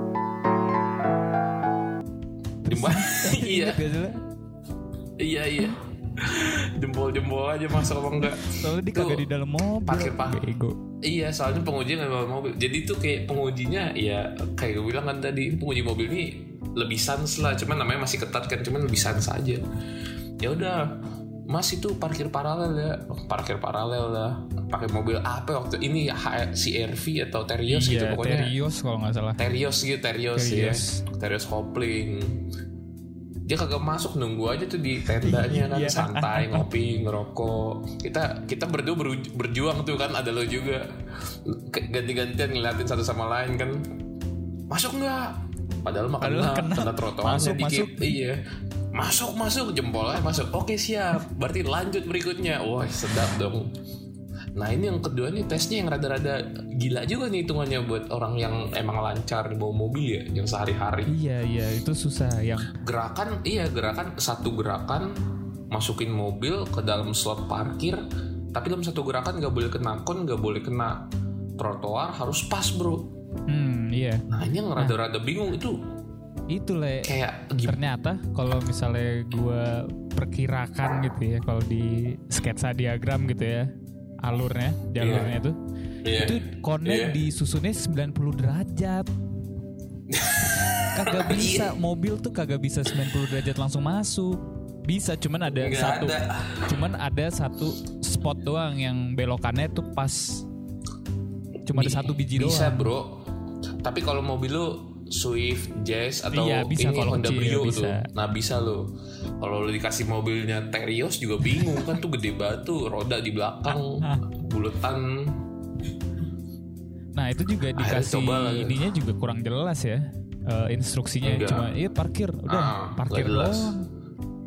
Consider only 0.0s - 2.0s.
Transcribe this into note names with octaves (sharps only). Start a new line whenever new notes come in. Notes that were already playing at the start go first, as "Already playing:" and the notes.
Already playing: A2 F#3
A5 B5
A2 F#3 A#5 C6
C6
A5 B5
F5
A2 E3 E5 F#5
F5 G5
A2 E3 F#5 G#5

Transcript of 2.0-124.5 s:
Jempol- iya. Iya iya. Jempol-jempol aja masuk apa enggak? Soalnya dia kagak di dalam mobil. bego. Iya, soalnya penguji nggak bawa mobil. Jadi tuh kayak pengujinya ya kayak gue bilang kan tadi penguji mobil ini lebih sans lah. Cuman namanya masih ketat kan, cuman lebih sans aja. Ya udah, Mas itu parkir paralel ya, parkir paralel lah. Pakai mobil apa waktu ini H- CRV atau Terios gitu iya pokoknya. Terios kalau nggak salah Terios gitu, Terios, Terios. ya. Terios kopling. Dia kagak masuk nunggu aja tuh di tendanya kan Iya. santai ngopi ngerokok. Kita kita berdua beru- berjuang tuh kan ada lo juga ganti-gantian ngeliatin satu sama lain kan. Masuk nggak? Padahal mah Padahal kena, kena. kena trotoarnya Masuk, dikit. masuk. Iya. Masuk masuk jempolnya masuk. Oke siap. Berarti lanjut berikutnya. Wah sedap dong. Nah ini yang kedua nih tesnya yang rada-rada gila juga nih hitungannya buat orang yang emang lancar di bawa mobil ya, yang sehari-hari. iya iya itu susah yang Gerakan, iya gerakan satu gerakan masukin mobil ke dalam slot parkir, tapi dalam satu gerakan nggak boleh kena kon, nggak boleh kena trotoar, harus pas bro. hmm iya Nah ini yang rada-rada bingung itu itu le kayak ternyata kalau misalnya gue perkirakan gitu ya kalau di sketsa diagram gitu ya alurnya jalurnya tuh Iya. itu konnya Iya. disusunnya 90 derajat kagak bisa mobil tuh kagak bisa 90 derajat langsung masuk bisa cuman ada Nggak satu ada. cuman ada satu spot doang yang belokannya tuh pas cuma ada satu biji bisa doang bro. Tapi kalau mobil lu Swift, Jazz atau Iya, bisa ini kalau Honda kecil, Brio bisa. tuh. Nah bisa lo. Kalau lu dikasih mobilnya Terios juga bingung kan tuh gede batu, roda di belakang, buletan. Nah itu juga dikasih ininya juga kurang jelas ya eh, instruksinya Enggak. cuma iya parkir udah Ah, parkir doang